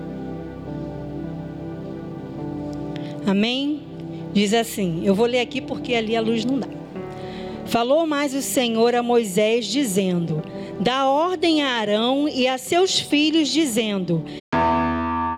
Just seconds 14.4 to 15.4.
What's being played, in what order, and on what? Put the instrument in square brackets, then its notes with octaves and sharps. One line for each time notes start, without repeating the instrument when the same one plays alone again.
[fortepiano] E2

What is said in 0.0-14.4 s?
Amém? Diz assim: eu vou ler aqui porque ali a luz não dá. Falou mais o Senhor a Moisés, dizendo: Dá ordem a Arão e a seus filhos, dizendo: